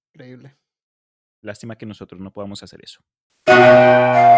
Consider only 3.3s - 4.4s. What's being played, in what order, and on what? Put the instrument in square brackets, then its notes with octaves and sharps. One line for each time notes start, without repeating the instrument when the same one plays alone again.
[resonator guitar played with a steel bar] B2 D#5 [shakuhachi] F#4
[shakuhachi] G5
F5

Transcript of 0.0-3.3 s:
increíble. Lástima que nosotros no podamos hacer eso.